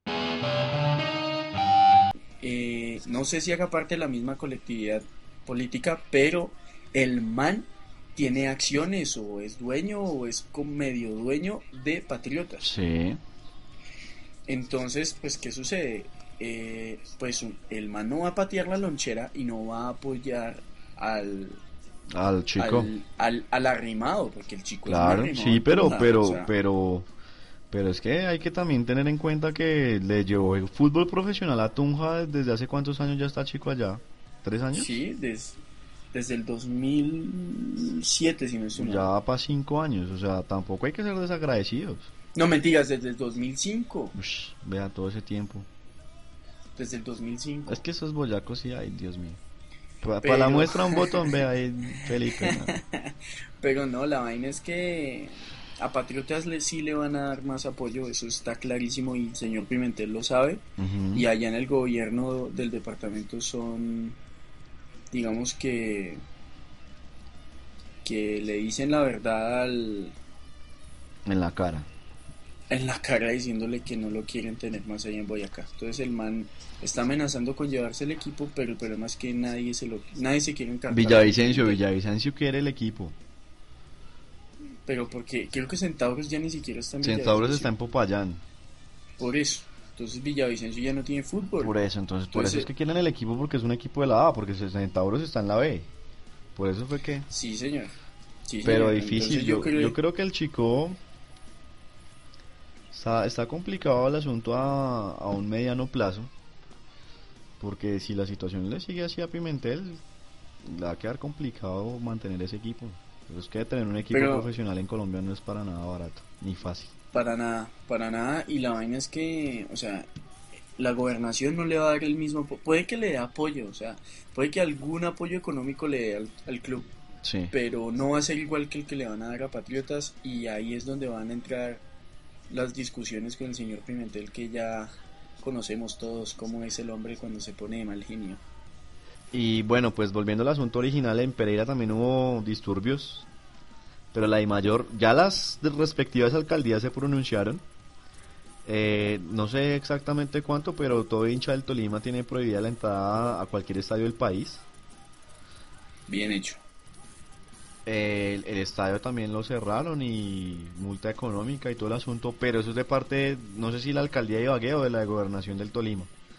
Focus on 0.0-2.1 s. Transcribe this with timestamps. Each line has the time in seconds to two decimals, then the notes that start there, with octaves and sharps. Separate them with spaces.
0.07 B3 G#4
0.42 C3 D5
0.72 D3
0.99 D#4
1.54 G2 G5